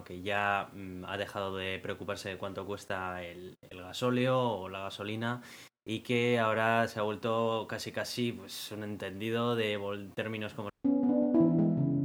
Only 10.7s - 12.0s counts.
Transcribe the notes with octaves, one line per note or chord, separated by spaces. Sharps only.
B3 C#4
B3
D4
B3
E4
E3
G#3
C#3